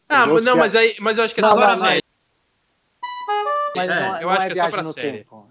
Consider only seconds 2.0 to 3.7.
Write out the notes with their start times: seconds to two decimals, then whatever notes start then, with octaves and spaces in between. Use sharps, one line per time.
3.03 B5
3.28 G#4
3.46 D5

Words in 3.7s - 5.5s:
Mas não, é, eu acho que é só pra série. Tempo.